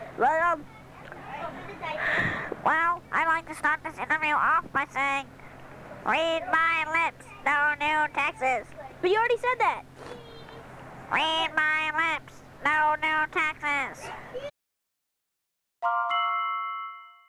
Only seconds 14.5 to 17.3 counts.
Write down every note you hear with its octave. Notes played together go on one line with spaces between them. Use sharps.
F5 A#5 C6 D6 F6
C#6 E6 C7 F#7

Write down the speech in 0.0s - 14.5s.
well, um, Well, I'd like to start this interview off by saying, read my lips, no new taxes. but you already said that. Read my lips, no new taxes.